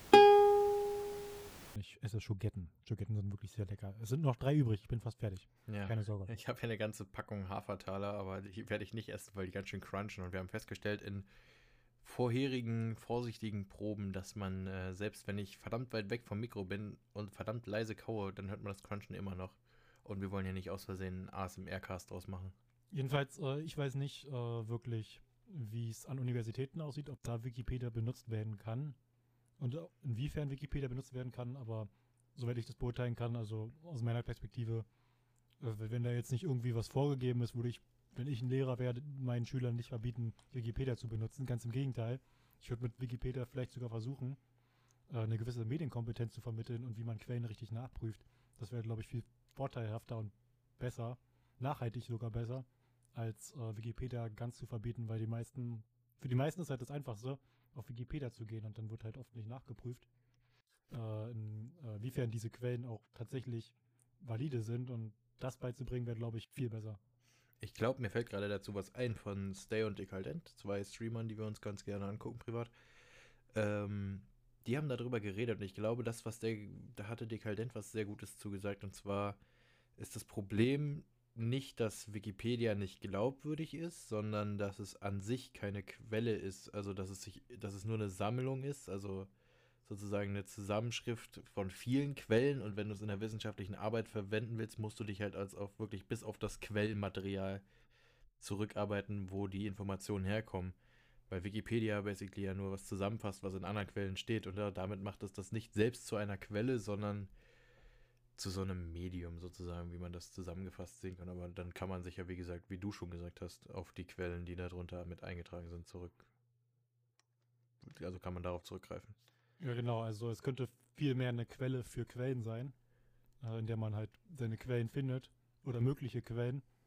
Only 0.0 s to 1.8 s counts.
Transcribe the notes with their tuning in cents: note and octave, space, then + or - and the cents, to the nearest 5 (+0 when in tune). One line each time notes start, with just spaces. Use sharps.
G#4 -25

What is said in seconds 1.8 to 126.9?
Ich esse Schogetten. Schogetten sind wirklich sehr lecker. Es sind noch drei übrig. Ich bin fast fertig. Ja. Keine Sorge. Ich habe hier eine ganze Packung Hafertaler, aber die werde ich nicht essen, weil die ganz schön crunchen. Und wir haben festgestellt in vorherigen vorsichtigen Proben, dass man, äh, selbst wenn ich verdammt weit weg vom Mikro bin und verdammt leise kaue, dann hört man das Crunchen immer noch. Und wir wollen ja nicht aus Versehen einen ASMR-Cast draus machen. Jedenfalls, äh, ich weiß nicht äh, wirklich, wie es an Universitäten aussieht, ob da Wikipedia benutzt werden kann und inwiefern Wikipedia benutzt werden kann, aber soweit ich das beurteilen kann, also aus meiner Perspektive, äh, wenn da jetzt nicht irgendwie was vorgegeben ist, würde ich, wenn ich ein Lehrer wäre, meinen Schülern nicht verbieten, Wikipedia zu benutzen. Ganz im Gegenteil. Ich würde mit Wikipedia vielleicht sogar versuchen, äh, eine gewisse Medienkompetenz zu vermitteln und wie man Quellen richtig nachprüft. Das wäre, glaube ich, viel vorteilhafter und besser, nachhaltig sogar besser, als äh, Wikipedia ganz zu verbieten, weil die meisten, für die meisten ist halt das Einfachste, auf Wikipedia zu gehen und dann wird halt oft nicht nachgeprüft, äh, inwiefern äh, diese Quellen auch tatsächlich valide sind und das beizubringen wäre, glaube ich, viel besser. Ich glaube, mir fällt gerade dazu was ein von Stay und Decadent, zwei Streamern, die wir uns ganz gerne angucken privat. Ähm, die haben darüber geredet und ich glaube, das, was der, da hatte Dekadent was sehr Gutes zugesagt und zwar ist das Problem nicht, dass Wikipedia nicht glaubwürdig ist, sondern dass es an sich keine Quelle ist, also dass es sich, dass es nur eine Sammlung ist, also sozusagen eine Zusammenschrift von vielen Quellen und wenn du es in der wissenschaftlichen Arbeit verwenden willst, musst du dich halt als auf wirklich bis auf das Quellmaterial zurückarbeiten, wo die Informationen herkommen weil Wikipedia basically ja nur was zusammenfasst, was in anderen Quellen steht und damit macht es das nicht selbst zu einer Quelle, sondern zu so einem Medium sozusagen, wie man das zusammengefasst sehen kann. Aber dann kann man sich ja, wie gesagt, wie du schon gesagt hast, auf die Quellen, die darunter mit eingetragen sind, zurück. Also kann man darauf zurückgreifen. Ja, genau. Also es könnte viel mehr eine Quelle für Quellen sein, äh, in der man halt seine Quellen findet oder mögliche Quellen